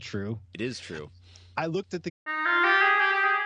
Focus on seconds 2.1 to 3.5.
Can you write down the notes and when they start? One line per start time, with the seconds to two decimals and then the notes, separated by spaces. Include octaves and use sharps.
2.27 D#4
2.46 F4
2.64 G4
2.81 G#4
3.00 G4
3.12 G4
3.24 G#4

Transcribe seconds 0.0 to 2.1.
true? It is true. I looked at the